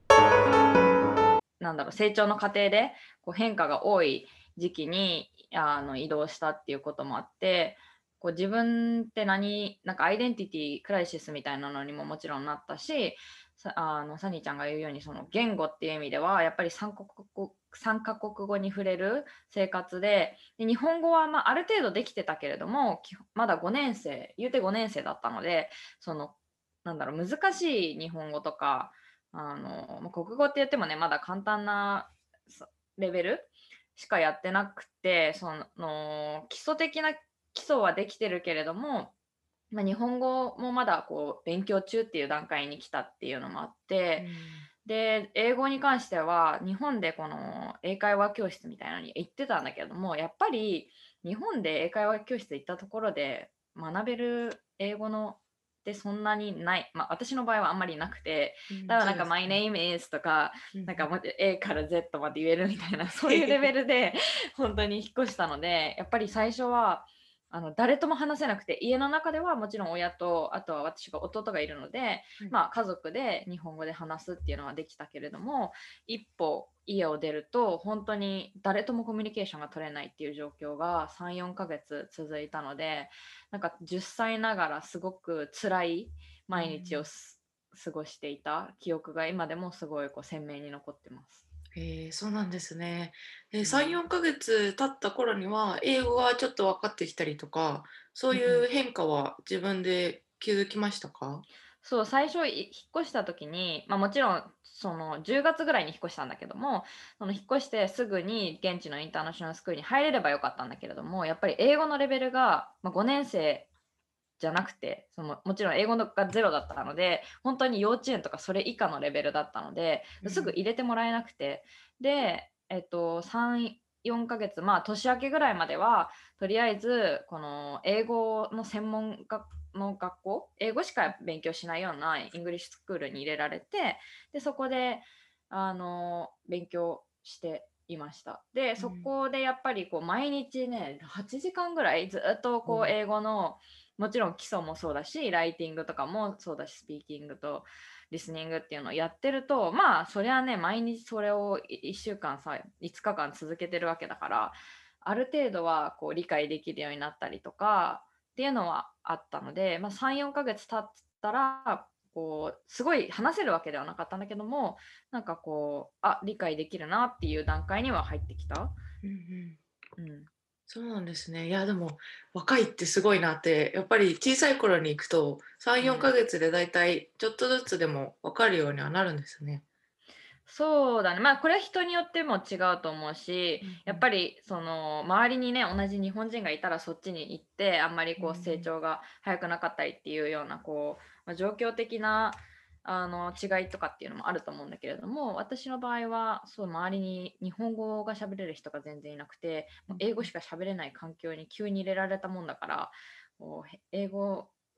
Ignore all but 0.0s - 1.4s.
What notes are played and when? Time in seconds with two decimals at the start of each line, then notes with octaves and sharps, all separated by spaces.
0.10 A4 C#5
0.18 G#2
0.31 B4
0.46 C#4
0.53 A4
0.75 F#3 B4
1.02 G#2
1.17 A4